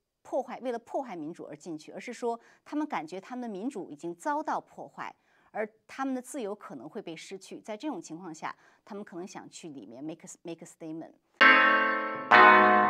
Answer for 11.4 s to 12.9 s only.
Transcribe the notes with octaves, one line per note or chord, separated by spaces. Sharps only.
A3 C4 D#4 C#5
G#2 A3 B3 D#4 F#4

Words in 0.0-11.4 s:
破坏为了破坏民主而进去，而是说他们感觉他们的民主已经遭到破坏，而他们的自由可能会被失去。在这种情况下，他们可能想去里面 make make a statement。